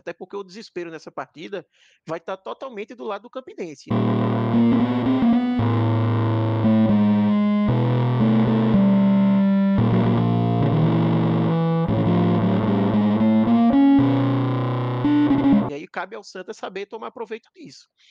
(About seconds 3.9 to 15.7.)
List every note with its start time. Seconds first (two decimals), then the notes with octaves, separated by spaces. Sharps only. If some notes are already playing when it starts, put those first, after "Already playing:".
Already playing: A#2 G3
4.53 A#3
4.72 C4
4.79 B3
5.06 C4
5.22 A#3
5.32 B3
5.59 A2
6.64 A3
6.89 G#3
7.68 B2
8.20 A3
8.47 A3
8.74 G3
9.78 A#2 G3
9.92 F#3
10.05 F#3
10.17 F3
10.61 D3
10.72 D#3
10.83 E3
11.88 A2 F3
11.97 E3
12.06 F3
12.42 F#3
12.63 G#3
12.67 G3
12.93 G#3
13.20 A3
13.47 A#3
13.73 C#4
13.98 B2
15.04 D4
15.30 C#4
15.38 D4
15.44 C#4
15.52 G#3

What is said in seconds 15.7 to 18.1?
E aí cabe ao Santa saber tomar proveito disso.